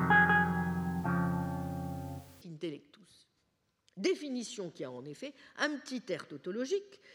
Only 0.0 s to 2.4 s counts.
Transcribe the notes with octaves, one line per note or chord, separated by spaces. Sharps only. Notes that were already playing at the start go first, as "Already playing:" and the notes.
Already playing: F2 C3 D#3 F#3
G#4
G#4
F2 C#3 F3